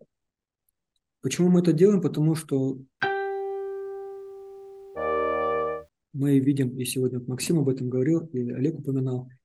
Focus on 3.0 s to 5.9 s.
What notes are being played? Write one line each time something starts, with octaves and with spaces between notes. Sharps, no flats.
G4 G5 G6
D#2 D5